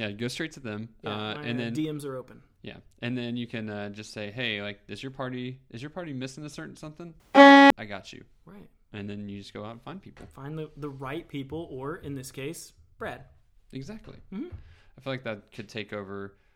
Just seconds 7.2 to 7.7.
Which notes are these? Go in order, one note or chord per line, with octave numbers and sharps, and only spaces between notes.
C#4